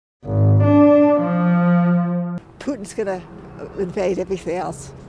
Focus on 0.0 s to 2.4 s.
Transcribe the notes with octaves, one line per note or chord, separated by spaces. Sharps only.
G#1
D4
F3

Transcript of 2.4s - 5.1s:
Putin's going to invade everything else,